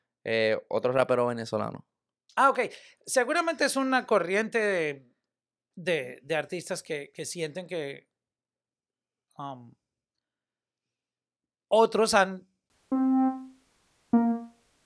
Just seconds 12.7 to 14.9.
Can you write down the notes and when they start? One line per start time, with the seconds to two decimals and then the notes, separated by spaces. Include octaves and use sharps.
12.92 C4
14.13 A#3